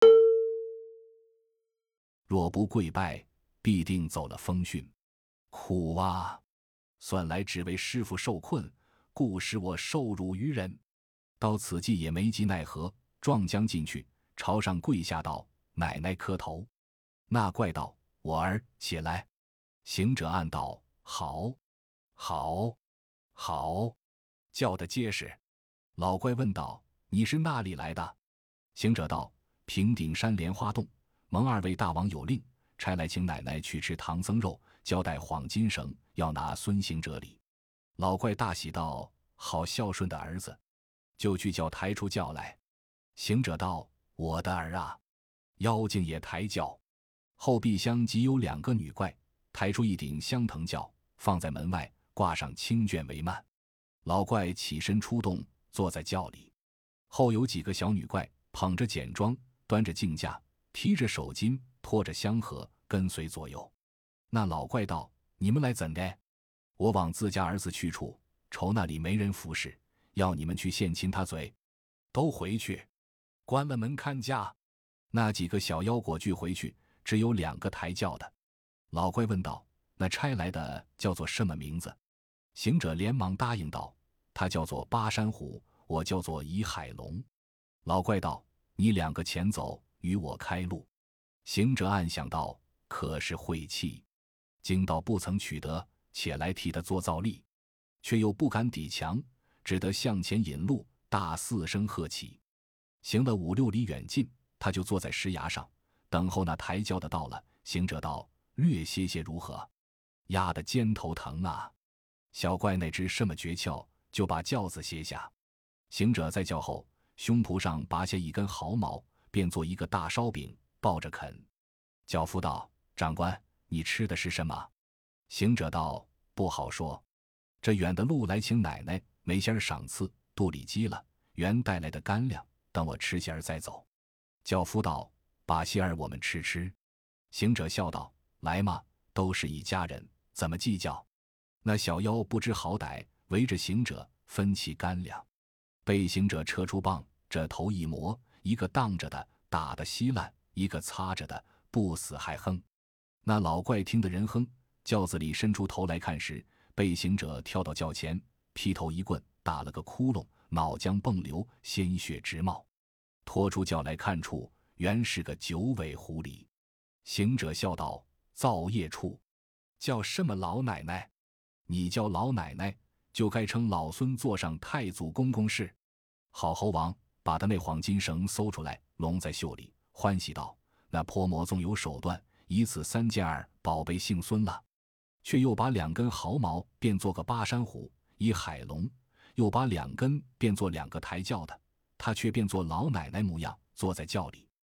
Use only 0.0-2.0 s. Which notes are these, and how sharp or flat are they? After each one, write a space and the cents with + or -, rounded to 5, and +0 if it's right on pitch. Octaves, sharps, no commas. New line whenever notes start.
A4 +45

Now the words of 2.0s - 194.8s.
若不跪拜，必定走了风讯，苦啊！算来只为师傅受困，故使我受辱于人。到此际也没及奈何，撞将进去，朝上跪下道：“奶奶磕头。”那怪道：“我儿起来。”行者暗道：“好，好，好，叫得结实。”老怪问道：“你是那里来的？”行者道：“平顶山莲花洞，蒙二位大王有令，差来请奶奶去吃唐僧肉，交代黄金绳，要拿孙行者礼。”老怪大喜道：“好孝顺的儿子。”就去叫抬出轿来，行者道：“我的儿啊！”妖精也抬轿，后壁厢即有两个女怪，抬出一顶香藤轿，放在门外，挂上青绢帷幔。老怪起身出动，坐在轿里。后有几个小女怪，捧着简装，端着镜架，提着手巾，拖着香盒，跟随左右。那老怪道：“你们来怎的？我往自家儿子去处，愁那里没人服侍。”要你们去献亲他嘴，都回去，关了门看家。那几个小妖果聚回去，只有两个抬轿的。老怪问道：“那差来的叫做什么名字？”行者连忙答应道：“他叫做巴山虎，我叫做倚海龙。”老怪道：“你两个前走，与我开路。”行者暗想道：“可是晦气，惊道不曾取得，且来替他做造例，却又不敢抵强。”只得向前引路，大四声喝起。行了五六里远近，他就坐在石崖上，等候那抬轿的到了。行者道：“略歇歇如何？”压得肩头疼啊！小怪那知什么诀窍，就把轿子歇下。行者在轿后，胸脯上拔下一根毫毛，便做一个大烧饼，抱着啃。轿夫道：“长官，你吃的是什么？”行者道：“不好说。这远的路来请奶奶。”没仙儿赏赐，肚里饥了，原带来的干粮，等我吃些儿再走。教夫道：“把些儿我们吃吃。”行者笑道：“来嘛，都是一家人，怎么计较？”那小妖不知好歹，围着行者分起干粮，被行者撤出棒，这头一磨，一个荡着的打得稀烂，一个擦着的不死还哼。那老怪听得人哼，轿子里伸出头来看时，被行者跳到轿前。劈头一棍打了个窟窿，脑浆迸流，鲜血直冒。拖出轿来看处，原是个九尾狐狸。行者笑道：“造业处，叫什么老奶奶？你叫老奶奶，就该称老孙坐上太祖公公事。”好猴王把他那黄金绳搜出来，拢在袖里，欢喜道：“那泼魔纵有手段，以此三件儿宝贝姓孙了。”却又把两根毫毛变做个巴山虎。以海龙又把两根变作两个抬轿的，他却变作老奶奶模样，坐在轿里，